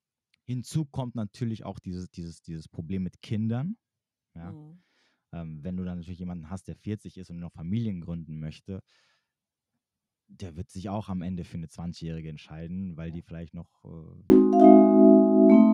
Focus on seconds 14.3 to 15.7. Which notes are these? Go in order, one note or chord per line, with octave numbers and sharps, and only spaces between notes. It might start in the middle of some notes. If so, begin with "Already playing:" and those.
Already playing: G#3 C4 D#4 F#4
F5
G#3 C4 D#4 F#4 E5
A3 C4 D#4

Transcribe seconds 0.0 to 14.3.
Hinzu kommt natürlich auch dieses, dieses, dieses Problem mit Kindern. Ja? Mhm. Ähm, wenn du dann natürlich jemanden hast, der 40 ist und noch Familien gründen möchte, der wird sich auch am Ende für eine 20-Jährige entscheiden, weil die vielleicht noch äh,